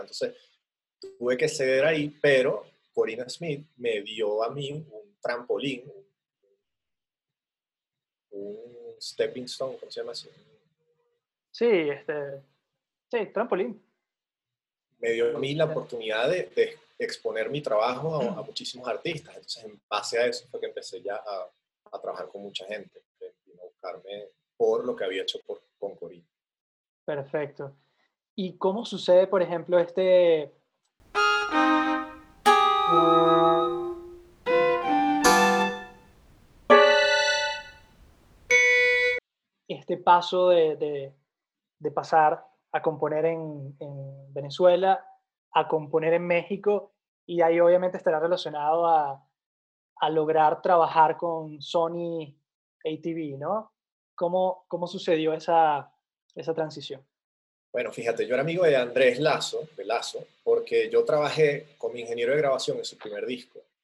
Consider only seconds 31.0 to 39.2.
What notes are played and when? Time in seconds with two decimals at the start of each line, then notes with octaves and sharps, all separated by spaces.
31.15 G#4 F6
31.52 C4 D#4
32.46 G4 G#4 G#5 D#6
32.90 E3 F4
34.47 F4 B4
34.85 D4 G5
35.25 G3 B3 F4 G4 A5
36.70 G#4 C#5 D5 A5 F#6 B6
38.51 B4 C#7